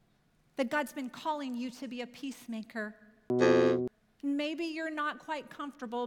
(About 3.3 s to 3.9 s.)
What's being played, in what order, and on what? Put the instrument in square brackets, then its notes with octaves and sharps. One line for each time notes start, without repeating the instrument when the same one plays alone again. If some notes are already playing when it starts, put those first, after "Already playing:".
Already playing: [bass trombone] B2
[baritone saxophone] F2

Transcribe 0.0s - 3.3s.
that God's been calling you to be a peacemaker.